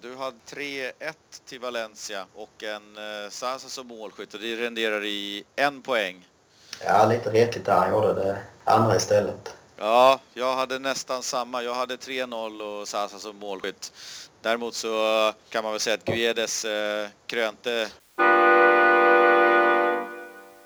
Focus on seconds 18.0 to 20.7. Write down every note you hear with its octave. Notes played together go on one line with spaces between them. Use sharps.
G3 A#3 B3 D4 F4 B4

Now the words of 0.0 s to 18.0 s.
du hade 3-1 till Valencia och en eh, Sasa som målskytt och det renderar i en poäng. Ja, lite retligt där. Han gjorde det andra istället. Ja, jag hade nästan samma. Jag hade 3-0 och Sasa som målskytt. Däremot så kan man väl säga att Guedes eh, krönte